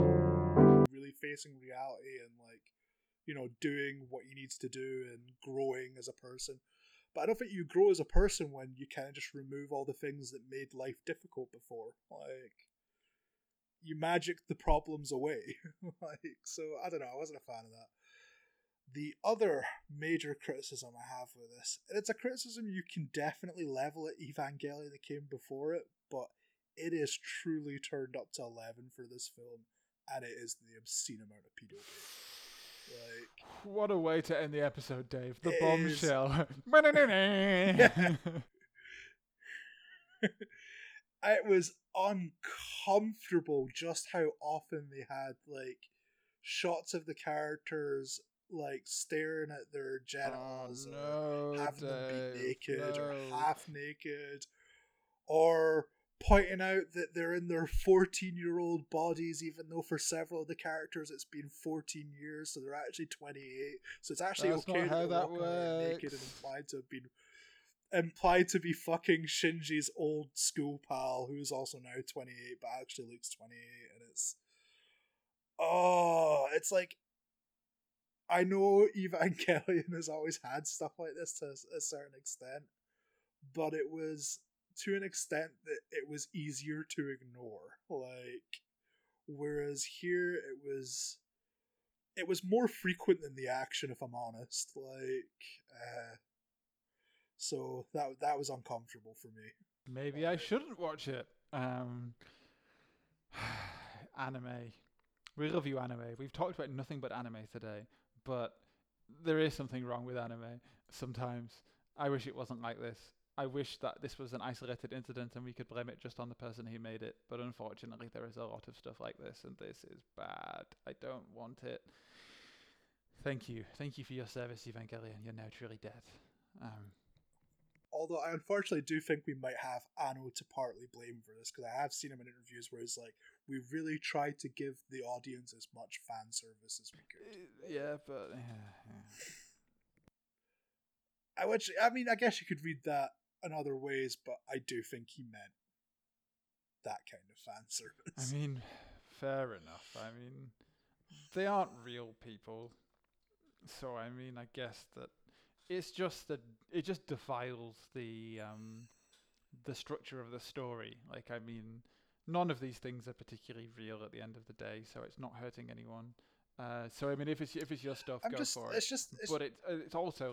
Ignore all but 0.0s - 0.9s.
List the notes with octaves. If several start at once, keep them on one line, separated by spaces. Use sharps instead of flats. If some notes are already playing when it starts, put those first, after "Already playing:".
Already playing: F2 D3 F#3
D3 G3 B3 E4 G4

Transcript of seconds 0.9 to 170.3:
really facing reality and like, you know, doing what he needs to do and growing as a person. But I don't think you grow as a person when you kind of just remove all the things that made life difficult before. Like, you magic the problems away. like, so I don't know. I wasn't a fan of that. The other major criticism I have with this, and it's a criticism you can definitely level at Evangelion that came before it, but it is truly turned up to 11 for this film, and it is the obscene amount of pedo like, what a way to end the episode, Dave. The bombshell. it was uncomfortable just how often they had like shots of the characters like staring at their genitals oh, no, or having Dave, them be naked no. or half naked or pointing out that they're in their 14 year old bodies, even though for several of the characters it's been 14 years, so they're actually 28. So it's actually That's okay how to that around naked and implied to have been implied to be fucking Shinji's old school pal, who's also now 28 but actually looks 28, and it's oh, it's like. I know Evangelion has always had stuff like this to a certain extent, but it was to an extent that it was easier to ignore. Like, whereas here it was, it was more frequent than the action, if I'm honest. Like, uh, so that that was uncomfortable for me. Maybe I shouldn't watch it. Um, anime. We love you, anime. We've talked about nothing but anime today, but there is something wrong with anime sometimes. I wish it wasn't like this. I wish that this was an isolated incident and we could blame it just on the person who made it. But unfortunately, there is a lot of stuff like this, and this is bad. I don't want it. Thank you. Thank you for your service, Evangelion. You're now truly dead. Um, Although I unfortunately do think we might have Anno to partly blame for this because I have seen him in interviews where he's like, "We really tried to give the audience as much fan service as we could." yeah, but yeah, yeah. I which I mean, I guess you could read that in other ways, but I do think he meant that kind of fan service. I mean, fair enough. I mean, they aren't real people, so I mean, I guess that it's just that it just defiles the um, the structure of the story. Like, I mean, none of these things are particularly real at the end of the day, so it's not hurting anyone. Uh, so I mean, if it's if it's your stuff, I'm go just, for it's it. just, it's, but it it's also